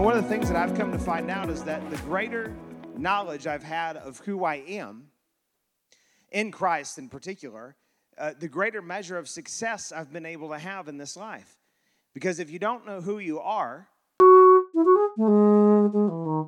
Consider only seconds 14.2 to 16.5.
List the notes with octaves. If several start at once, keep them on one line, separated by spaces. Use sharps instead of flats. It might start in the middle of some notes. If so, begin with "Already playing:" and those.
Already playing: F#4
E4
F#4
G#4
A3
G#3
G#3
E3
D#3